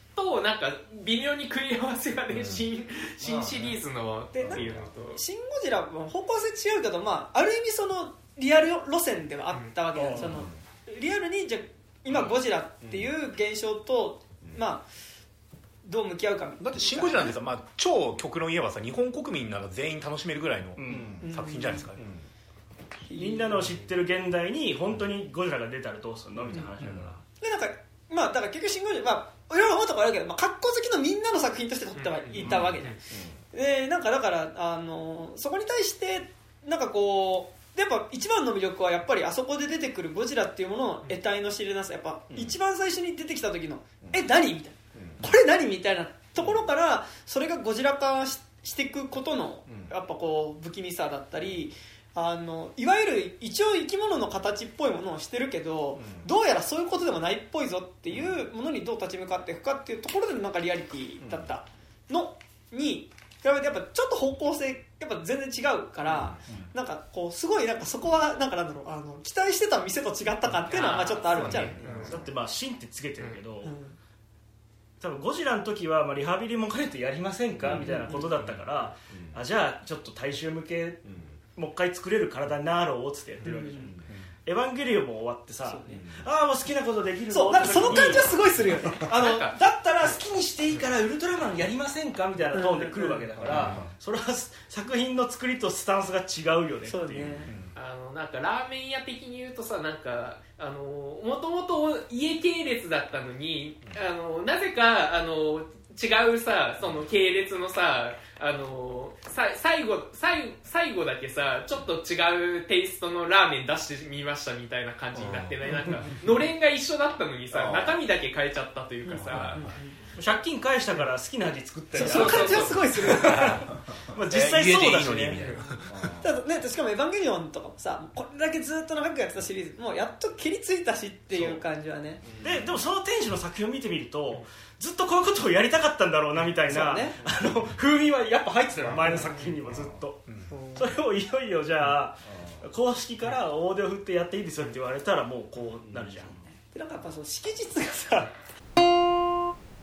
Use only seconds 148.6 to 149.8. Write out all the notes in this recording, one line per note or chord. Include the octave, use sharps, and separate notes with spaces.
F4